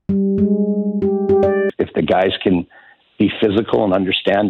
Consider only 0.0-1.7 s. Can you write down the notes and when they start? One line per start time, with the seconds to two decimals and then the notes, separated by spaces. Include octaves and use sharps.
0.09 G3
0.38 G#3
1.02 G4
1.29 G4
1.43 D5